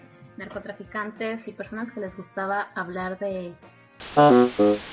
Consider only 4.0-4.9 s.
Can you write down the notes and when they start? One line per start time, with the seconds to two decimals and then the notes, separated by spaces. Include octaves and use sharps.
4.17 D3
4.30 B2
4.59 G#2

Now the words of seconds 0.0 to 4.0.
narcotraficantes y personas que les gustaba hablar de...